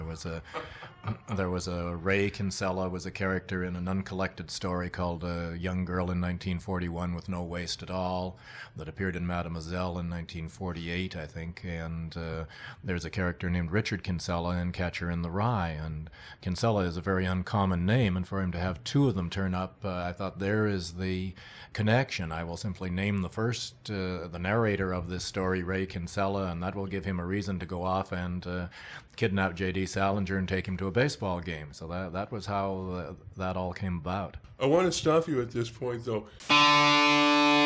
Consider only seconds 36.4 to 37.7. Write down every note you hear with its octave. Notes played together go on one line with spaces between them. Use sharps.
D3